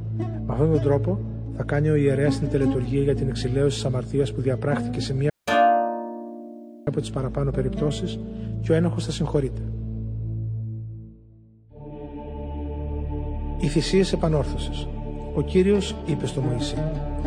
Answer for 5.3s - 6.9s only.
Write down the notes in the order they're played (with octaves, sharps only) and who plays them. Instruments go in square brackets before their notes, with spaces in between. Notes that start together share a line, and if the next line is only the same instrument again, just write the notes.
[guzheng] A#3 D4 D#4 F4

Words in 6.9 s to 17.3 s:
από τις παραπάνω περιπτώσεις και ο ένοχος θα συγχωρείται. Οι θυσίες επανόρθωσης. Ο κύριος είπε στο Μωυσή: